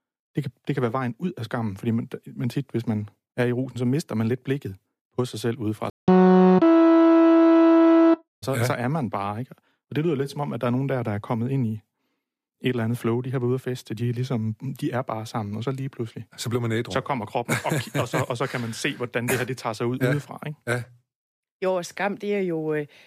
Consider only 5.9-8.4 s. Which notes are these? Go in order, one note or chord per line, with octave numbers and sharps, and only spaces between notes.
F#3
E4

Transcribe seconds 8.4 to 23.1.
Så, ja. så er man bare, ikke? Og det lyder lidt som om, at der er nogen der, der er kommet ind i et eller andet flow. De har været ude at feste, de er, ligesom, de er bare sammen, og så lige pludselig... Så bliver man ædru. Så kommer kroppen, og, og, så, og så kan man se, hvordan det her det tager sig ud ja. udefra, ikke? Ja. Jo, og skam, det er jo, øh,